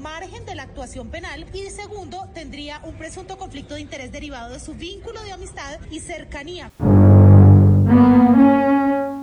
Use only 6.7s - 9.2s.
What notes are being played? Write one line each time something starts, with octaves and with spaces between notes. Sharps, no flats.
G1 G#2
A#3 B3
C#4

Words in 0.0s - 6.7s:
margen de la actuación penal y segundo, tendría un presunto conflicto de interés derivado de su vínculo de amistad y cercanía